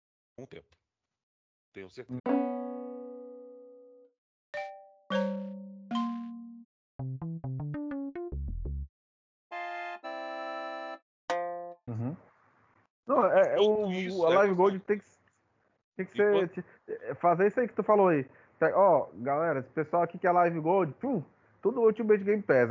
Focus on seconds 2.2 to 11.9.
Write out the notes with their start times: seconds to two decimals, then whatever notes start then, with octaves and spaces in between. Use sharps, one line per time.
2.26 B3 C#4
4.54 D5 G5
5.10 G3 C5 C#5 A#5
5.91 A#3 C6
6.99 C3
7.22 E3
7.44 C3
7.60 D3
7.74 D4
7.91 C#4
8.15 F4
8.32 C#2
8.48 E1
8.65 C#2
9.52 F4 D#5 F5 G#5 A5 C6
10.04 C4 E4 D5 E6
11.30 F3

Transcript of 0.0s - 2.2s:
Um tempo. Tenho certeza.